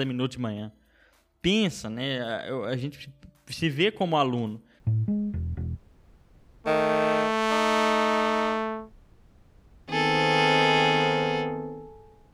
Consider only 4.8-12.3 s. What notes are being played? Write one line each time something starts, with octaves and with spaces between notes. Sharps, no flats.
A2
G#3
E1
E1
D#3 A3
D#4
D#3 B3 C4 G#4 A4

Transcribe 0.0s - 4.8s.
minutos de manhã. Pensa, né? A, a gente se vê como aluno.